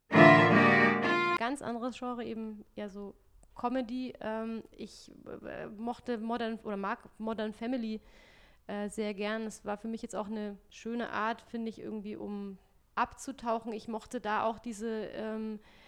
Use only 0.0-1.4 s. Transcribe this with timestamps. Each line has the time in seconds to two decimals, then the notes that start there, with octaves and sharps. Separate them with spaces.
0.12 A2 D3 E3 F4 A#4 E5
0.51 G#3 A#3 F#4 G4 D5
1.02 F4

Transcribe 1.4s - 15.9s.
ganz anderes Genre, eben eher so Comedy. Ähm, ich äh, mochte Modern oder mag Modern Family äh, sehr gern. Es war für mich jetzt auch eine schöne Art, finde ich, irgendwie, um abzutauchen. Ich mochte da auch diese ähm,